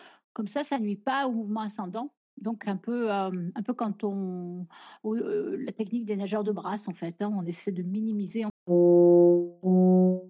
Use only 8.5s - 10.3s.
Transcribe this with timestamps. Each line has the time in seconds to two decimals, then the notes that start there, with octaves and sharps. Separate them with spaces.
8.69 F3
9.64 F#3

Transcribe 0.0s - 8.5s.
Comme ça, ça nuit pas au mouvement ascendant. Donc un peu, euh, un peu quand on euh, la technique des nageurs de brasse en fait, hein, on essaie de minimiser en